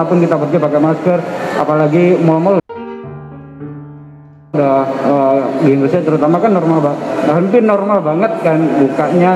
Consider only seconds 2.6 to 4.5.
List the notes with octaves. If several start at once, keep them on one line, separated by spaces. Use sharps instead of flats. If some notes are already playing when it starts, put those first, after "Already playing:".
A#4
A#3 G4
D2
C#4
D3